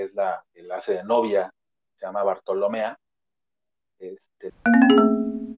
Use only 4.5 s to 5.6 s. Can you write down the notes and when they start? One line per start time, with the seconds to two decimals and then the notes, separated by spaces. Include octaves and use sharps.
4.66 A#3
4.74 C4
4.82 C#4
4.90 G#4
4.98 A3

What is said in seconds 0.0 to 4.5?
es la, el hace de novia, se llama Bartolomea, este,